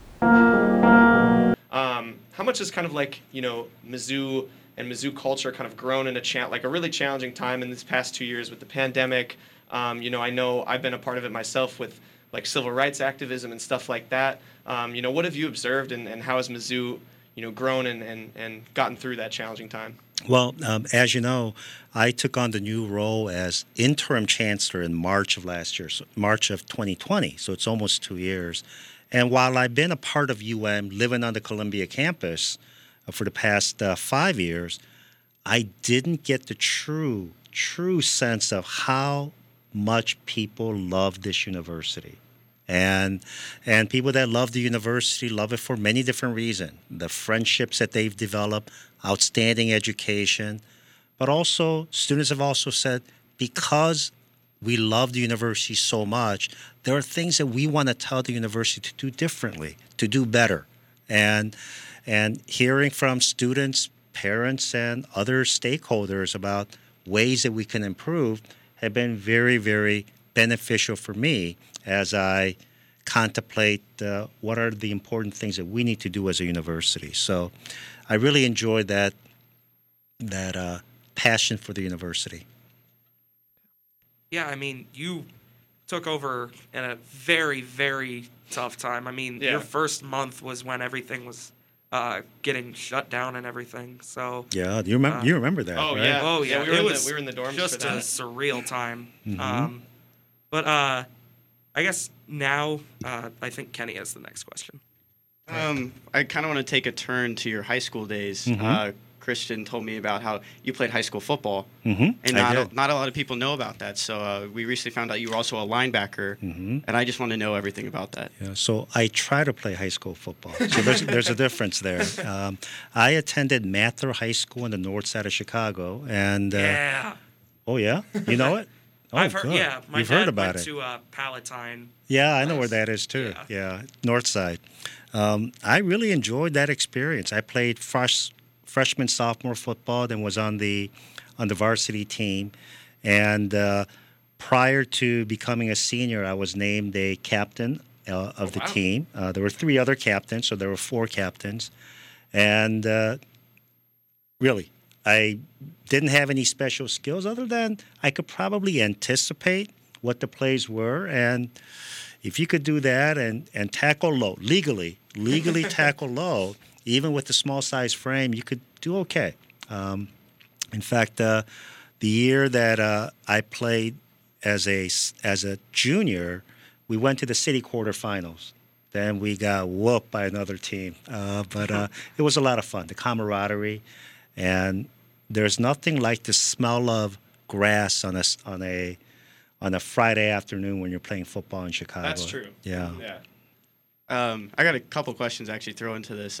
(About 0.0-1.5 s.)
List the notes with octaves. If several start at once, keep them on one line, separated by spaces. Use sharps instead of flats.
A#2 A#3
G3 C4 D#4 G#4
C2 A#3
B2 F#3